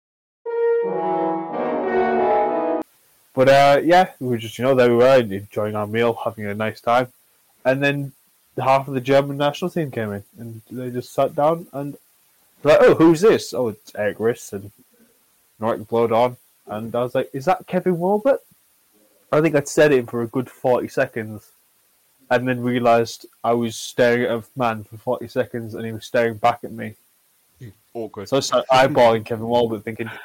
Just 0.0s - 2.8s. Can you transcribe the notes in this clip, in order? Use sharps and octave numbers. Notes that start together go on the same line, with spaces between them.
A#4
E3 F#3
G#2 D#3 F#3 A#3 B3 D4
D2 B2 A#3 F#4
E3 B3 A4 D#5
D#3 E3 B3 D#4 E4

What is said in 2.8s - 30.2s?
But uh, yeah, we were just you know there we were enjoying our meal, having a nice time, and then half of the German national team came in and they just sat down and like, oh, who's this? Oh, it's Erik Riss and Norick Blödorn. And I was like, is that Kevin Wölbert? I think I'd said it for a good 40 seconds and then realised I was staring at a man for 40 seconds and he was staring back at me. Hmm, awkward. So I started eyeballing Kevin Wölbert thinking,